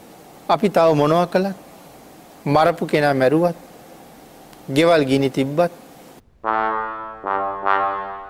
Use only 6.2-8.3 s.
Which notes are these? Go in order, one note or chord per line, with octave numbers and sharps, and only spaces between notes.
A2
G2
G2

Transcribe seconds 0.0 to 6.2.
අපි තව මොනව කළත් මරපු කෙනා මැරුවත් ගෙවල් ගිනි තිබ්බත්